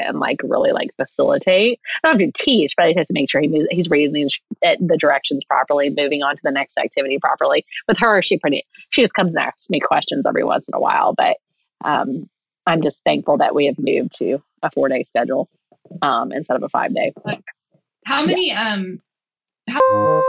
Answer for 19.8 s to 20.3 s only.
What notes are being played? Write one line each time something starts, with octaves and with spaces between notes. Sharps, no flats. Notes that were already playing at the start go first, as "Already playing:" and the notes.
Already playing: C5
G#2
D#3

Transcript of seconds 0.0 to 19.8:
and like really like facilitate. I don't have to teach, but I just have to make sure he moves, he's reading these, uh, the directions properly, moving on to the next activity properly. With her, she pretty she just comes and asks me questions every once in a while, but um, I'm just thankful that we have moved to a four day schedule um, instead of a five day. How many yeah. um how